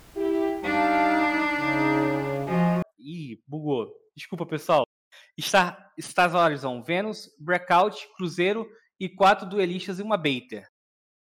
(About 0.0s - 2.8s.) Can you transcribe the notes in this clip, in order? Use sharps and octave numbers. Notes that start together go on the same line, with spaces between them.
E4 G4
G3 D4 D#4 F5 A5
C#3 D#4
F3 F#4 D#5 G#5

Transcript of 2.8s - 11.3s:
Ih, bugou. Desculpa, pessoal. Star, Stars Horizon, Venus, Breakout, Cruzeiro e quatro duelistas e uma Baiter.